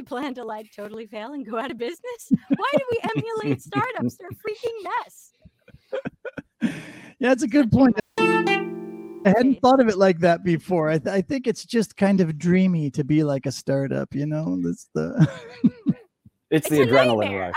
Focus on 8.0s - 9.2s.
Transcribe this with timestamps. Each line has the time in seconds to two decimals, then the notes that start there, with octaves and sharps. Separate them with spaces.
8.18 F3 A3 E4 A4
8.47 G4